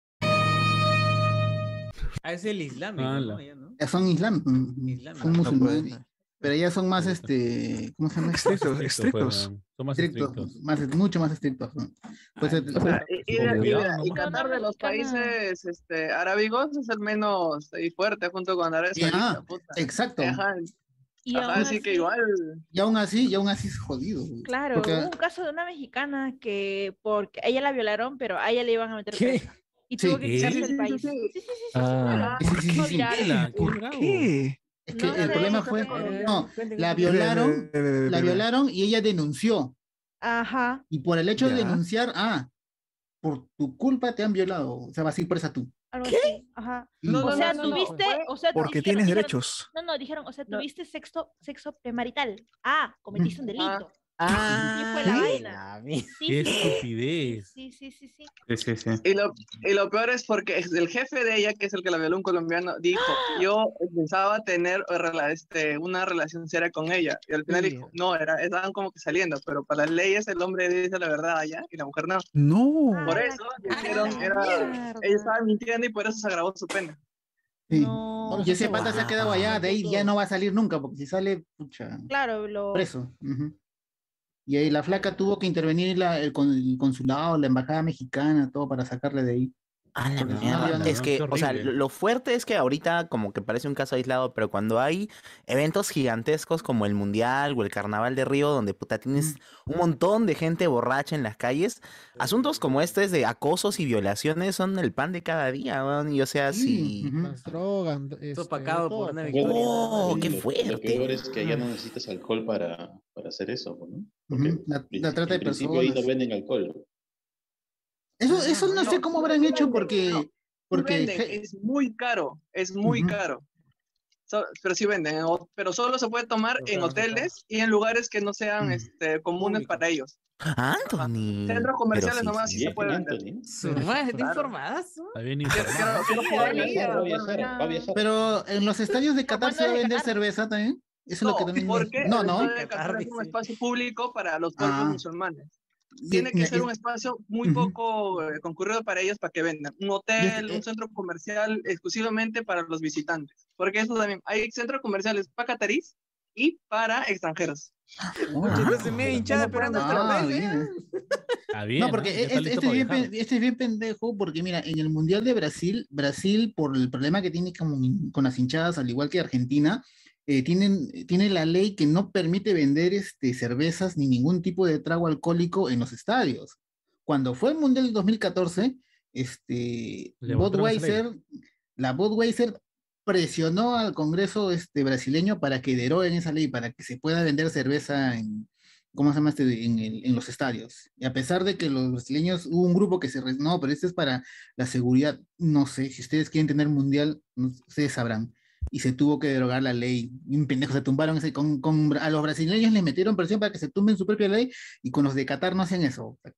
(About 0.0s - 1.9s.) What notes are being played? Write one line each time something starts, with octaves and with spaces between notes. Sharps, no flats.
A2 D#3 G3 D#5